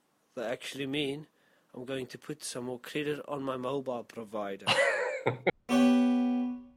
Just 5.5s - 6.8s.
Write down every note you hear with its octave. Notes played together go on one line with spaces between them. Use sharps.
B3 G4 C#5 F#5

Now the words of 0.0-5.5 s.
they actually mean I'm going to put some more credit on my mobile provider.